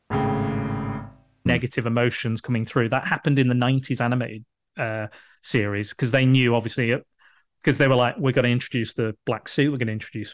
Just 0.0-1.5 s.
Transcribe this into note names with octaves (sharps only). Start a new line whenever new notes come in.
G#1 A2 C#3 G5